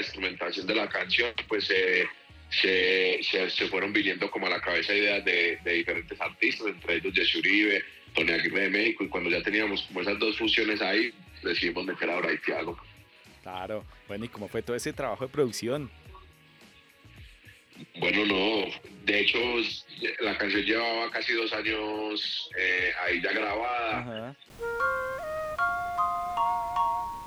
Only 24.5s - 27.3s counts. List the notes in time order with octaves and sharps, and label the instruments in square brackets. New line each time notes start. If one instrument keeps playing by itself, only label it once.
[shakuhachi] A#4
[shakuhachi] C5 [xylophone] C#6 F6
[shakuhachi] F5
D#5
[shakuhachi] F5 [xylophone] C#6 F6
[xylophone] C6 D#6
A#5 C#6
A#5 C#6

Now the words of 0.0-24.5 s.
instrumentación de la canción, pues se, se, fueron viniendo como a la cabeza ideas de, diferentes artistas, entre ellos Jesse Uribe, Tony Aguirre de México y cuando ya teníamos como esas dos fusiones ahí, decidimos meter a Bright Thiago. Claro, bueno, ¿y cómo fue todo ese trabajo de producción? Bueno, no. De hecho, la canción llevaba casi dos años eh, ahí ya grabada.